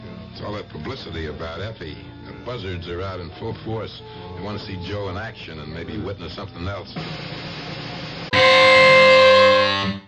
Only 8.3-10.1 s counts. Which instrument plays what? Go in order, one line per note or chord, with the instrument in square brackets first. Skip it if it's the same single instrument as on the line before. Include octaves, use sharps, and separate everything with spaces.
[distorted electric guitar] G2 F#5 [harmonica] C5